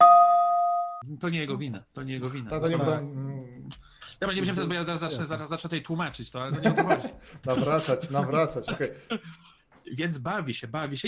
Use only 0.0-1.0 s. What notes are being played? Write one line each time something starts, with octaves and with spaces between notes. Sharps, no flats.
F5 D#6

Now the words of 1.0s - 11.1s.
to nie jego wina, to nie jego wina. Tak, to nie Tak. Dobra, nie będziemy teraz, bo ja zaraz zacznę, zaraz zacznę tutaj tłumaczyć to, ale to nie o to chodzi. nawracać, nawracać. Okej. Więc bawi się, bawi się.